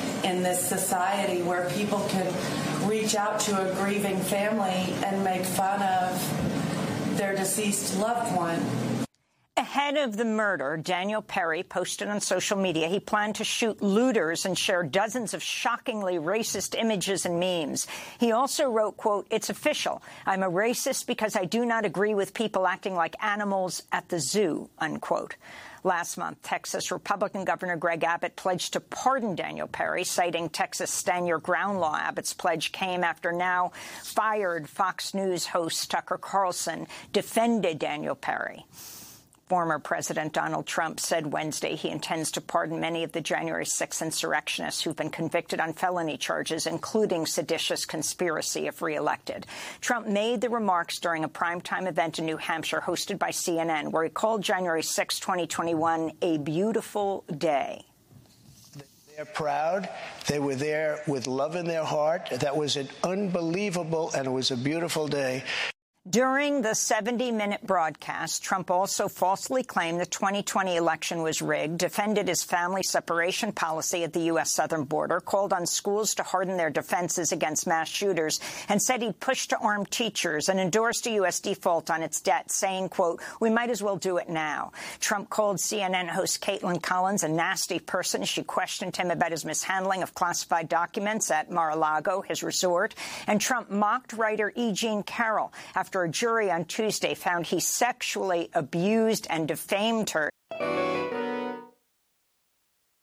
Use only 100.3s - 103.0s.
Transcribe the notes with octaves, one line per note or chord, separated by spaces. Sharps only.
E5
G2 E3 B3 D4 F#4 D5
C#5
B4
D3 F#3 B3 A#4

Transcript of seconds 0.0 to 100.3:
in this society where people can reach out to a grieving family and make fun of their deceased loved one Ahead of the murder, Daniel Perry posted on social media he planned to shoot looters and share dozens of shockingly racist images and memes. He also wrote, quote, it's official. I'm a racist because I do not agree with people acting like animals at the zoo, unquote. Last month, Texas Republican Governor Greg Abbott pledged to pardon Daniel Perry, citing Texas Stand Your Ground law. Abbott's pledge came after now fired Fox News host Tucker Carlson defended Daniel Perry. Former President Donald Trump said Wednesday he intends to pardon many of the January 6 insurrectionists who've been convicted on felony charges, including seditious conspiracy, if reelected. Trump made the remarks during a primetime event in New Hampshire hosted by CNN, where he called January 6, 2021, a beautiful day. They're proud. They were there with love in their heart. That was an unbelievable and it was a beautiful day. During the 70 minute broadcast, Trump also falsely claimed the 2020 election was rigged, defended his family separation policy at the U.S. southern border, called on schools to harden their defenses against mass shooters, and said he'd push to arm teachers and endorsed a U.S. default on its debt, saying, quote, we might as well do it now. Trump called CNN host Kaitlan Collins a nasty person. She questioned him about his mishandling of classified documents at Mar-a-Lago, his resort. And Trump mocked writer E. Jean Carroll after after a jury on Tuesday found he sexually abused and defamed her